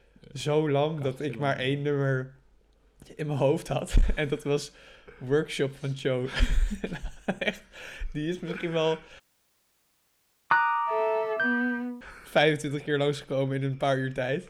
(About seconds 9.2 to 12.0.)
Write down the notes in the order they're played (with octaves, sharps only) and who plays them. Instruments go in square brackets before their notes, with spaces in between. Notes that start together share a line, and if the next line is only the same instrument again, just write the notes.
[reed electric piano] A#5 [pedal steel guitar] D6 D#6 F#6
[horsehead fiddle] A4 E5
[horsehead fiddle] B3 [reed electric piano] G6